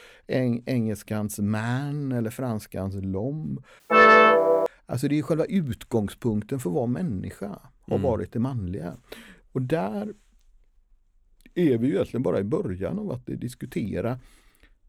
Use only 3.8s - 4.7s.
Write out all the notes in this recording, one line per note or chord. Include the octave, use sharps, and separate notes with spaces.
G2 E3 A3 A4